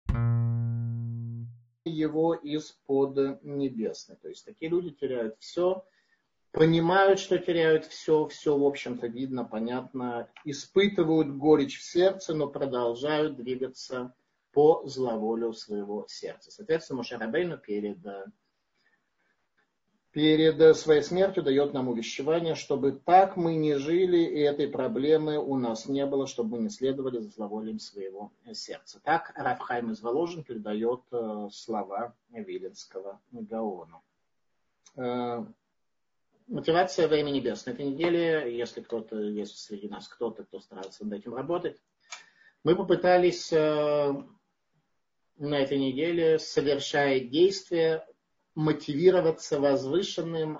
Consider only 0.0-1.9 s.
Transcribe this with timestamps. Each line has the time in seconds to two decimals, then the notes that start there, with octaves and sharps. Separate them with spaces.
0.09 C3
0.14 A#2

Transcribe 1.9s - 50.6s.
его из-под небесной. То есть такие люди теряют все, понимают, что теряют все, все, в общем-то, видно, понятно, испытывают горечь в сердце, но продолжают двигаться по зловолю своего сердца. Соответственно, Мушарабейну перед перед своей смертью дает нам увещевание, чтобы так мы не жили, и этой проблемы у нас не было, чтобы мы не следовали за зловолием своего сердца. Так Рафхайм из Воложин передает э, слова Виленского Гаону. Э, мотивация во имя. На этой неделе, если кто-то есть среди нас, кто-то, кто старается над этим работать, мы попытались э, на этой неделе, совершая действия, мотивироваться возвышенным,